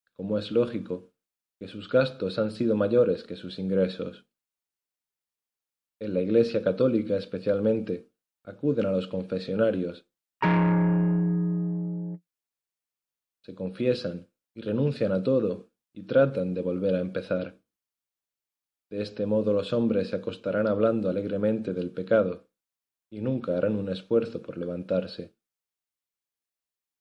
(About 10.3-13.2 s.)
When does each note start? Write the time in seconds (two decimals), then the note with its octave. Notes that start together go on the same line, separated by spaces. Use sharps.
10.42 F3 D#4 G#4 A#5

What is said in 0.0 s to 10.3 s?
como es lógico, que sus gastos han sido mayores que sus ingresos. En la Iglesia católica especialmente, acuden a los confesionarios,